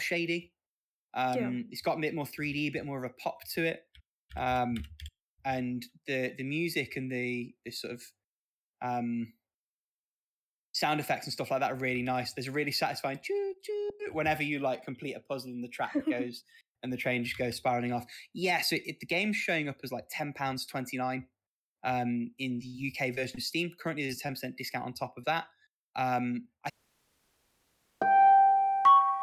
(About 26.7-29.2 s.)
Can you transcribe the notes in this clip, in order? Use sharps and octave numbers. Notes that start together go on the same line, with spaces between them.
G5
C#6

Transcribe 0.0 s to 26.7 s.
shady. Um, Yeah. It's got a bit more 3D, a bit more of a pop to it, um, and the the music and the the sort of um, sound effects and stuff like that are really nice. There's a really satisfying choo choo whenever you like complete a puzzle and the track goes and the train just goes spiraling off. Yeah, so it, the game's showing up as like ten pounds twenty nine um, in the UK version of Steam. Currently, there's a ten percent discount on top of that. Um, I